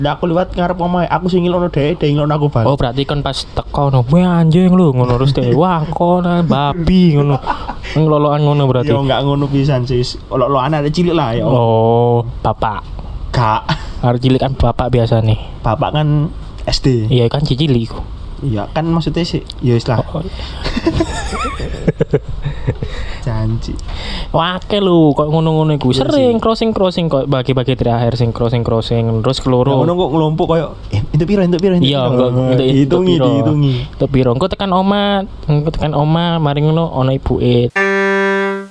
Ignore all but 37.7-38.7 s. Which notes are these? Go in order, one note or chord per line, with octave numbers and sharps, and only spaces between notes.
G3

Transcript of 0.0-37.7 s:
Lah aku liwat ngarep omahe, aku sing ilokno dhek, dhek ilokno aku balik. Oh berarti kan pas teko no, wah anjing lu ngono terus deh, wah kon babi ngono, ngeloloan ngono berarti. Yo enggak ngono pisan sih. Lo-loan ada cilik lah ya. Oh, bapak. Gak. Harus cilik kan bapak biasa nih. Bapak kan SD. Iya kan cilik. Iya kan maksudnya sih ya wis lah Oh, janji. Wake lu kok ngono-ngono iku. Sering crossing-crossing kok bagi-bagi terakhir sing crossing-crossing terus Nah, keloro. ngono kok ngelompok koyo eh itu piro itu piro Iya, piro?" enggak enggak dihitungi dihitungi. Itu piro? Engko tekan oma, engko tekan oma mari ngono ana ibuke.